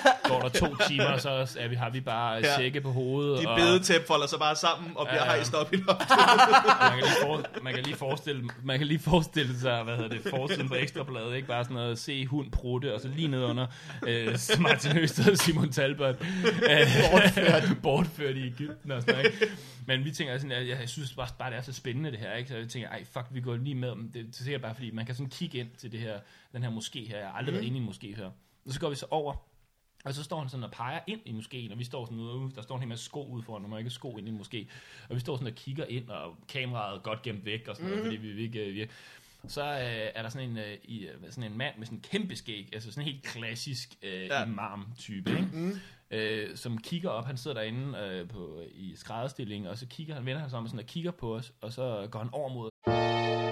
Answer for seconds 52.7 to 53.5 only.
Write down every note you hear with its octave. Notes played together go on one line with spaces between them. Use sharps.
A#2 A4 D#5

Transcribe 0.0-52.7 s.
går der to timer, og så er vi, har vi bare Ja. sække på hovedet. De og, bedetæp folder sig bare sammen og bliver Ja, ja. hejst op i loftet. man kan, lige for, man, kan lige forestille, man kan lige forestille sig, hvad hedder det, forsiden på ekstrabladet, ikke bare sådan noget, se hund prutte, og så lige ned under øh, Martin Høsted og Simon Talbot, øh, bortført. bortført i Ægypten og sådan noget, ikke? Men vi tænker sådan, jeg, jeg synes bare, bare, det er så spændende det her, ikke? Så jeg tænker, ej, fuck, vi går lige med. Men Det er sikkert bare, fordi man kan sådan kigge ind til det her, den her moské her. Jeg har aldrig været inde i en moské før. Og så går vi så over, og så står han sådan og peger ind i moskeen, og vi står sådan ude, der står en hel masse sko ude foran, og man ikke sko ind i en moské. Og vi står sådan og kigger ind, og kameraet er godt gemt væk og sådan noget, fordi vi, vi ikke... Vi, så øh, er der sådan en, øh, i, øh, sådan en mand med sådan en kæmpe skæg, altså sådan en helt klassisk øh, ja. imam-type, ikke? Mm. Øh, som kigger op, han sidder derinde øh, på, i skrædderstilling, og så kigger han, vender han sig om sådan og kigger på os, og så går han over mod